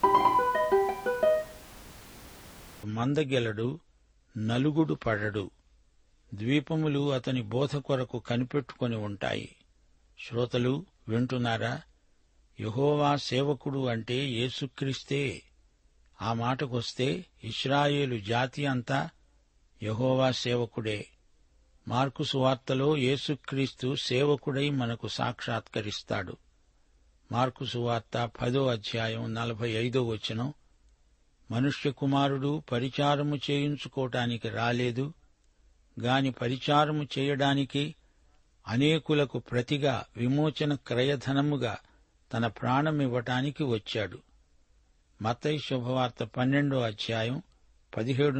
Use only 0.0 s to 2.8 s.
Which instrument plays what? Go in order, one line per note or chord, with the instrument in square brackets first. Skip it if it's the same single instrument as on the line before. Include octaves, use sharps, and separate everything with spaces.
[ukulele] G4 [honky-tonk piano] B5
[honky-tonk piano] C6
[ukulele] G5 [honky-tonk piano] B5
[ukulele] B4
D#5
G4
G5
B4
D#5